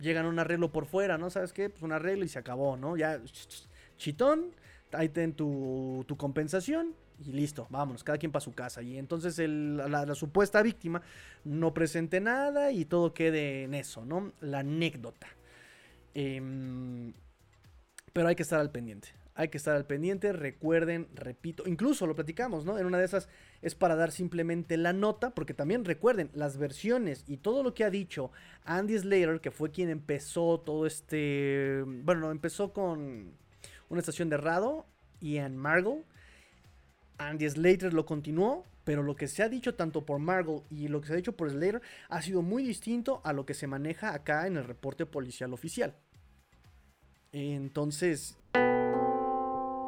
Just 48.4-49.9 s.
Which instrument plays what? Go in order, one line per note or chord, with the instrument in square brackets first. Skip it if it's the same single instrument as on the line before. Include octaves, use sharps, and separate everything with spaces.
[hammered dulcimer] B2 A4 G5 [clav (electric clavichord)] B3
[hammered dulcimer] C4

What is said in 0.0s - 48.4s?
llegan un arreglo por fuera, ¿no? ¿Sabes qué? Pues un arreglo y se acabó, ¿no? Ya, chitón, ahí ten tu, tu compensación y listo, vámonos, cada quien para su casa. Y entonces la, supuesta víctima no presente nada y todo quede en eso, ¿no? La anécdota. Em, pero hay que estar al pendiente hay que estar al pendiente. Recuerden, repito, incluso lo platicamos, ¿no? En una de esas es para dar simplemente la nota, porque también recuerden las versiones y todo lo que ha dicho Andy Slater, que fue quien empezó todo este. Bueno, empezó con una estación de Rado, Ian Margle. Andy Slater lo continuó, pero lo que se ha dicho tanto por Margle y lo que se ha dicho por Slater ha sido muy distinto a lo que se maneja acá en el reporte policial oficial. Entonces,